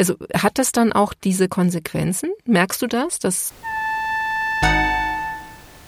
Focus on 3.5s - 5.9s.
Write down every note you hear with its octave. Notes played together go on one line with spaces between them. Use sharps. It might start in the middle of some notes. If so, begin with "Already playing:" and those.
A5
G#1 D#4 F#5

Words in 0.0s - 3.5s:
also hat das dann auch diese Konsequenzen? Merkst du das, dass